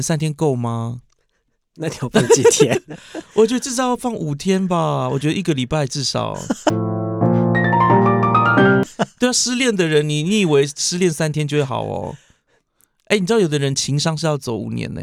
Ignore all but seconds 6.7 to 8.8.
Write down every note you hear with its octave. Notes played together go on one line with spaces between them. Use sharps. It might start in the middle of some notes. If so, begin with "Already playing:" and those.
Already playing: A2 F3
A#2 F3
A#6
A6
A#5
C6
A#2 G3 A#5
D6
D6
D#6
F6
C3 G3 G6
F6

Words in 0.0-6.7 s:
三天够吗？那你要放几天？我觉得至少要放五天吧。我觉得一个礼拜至少。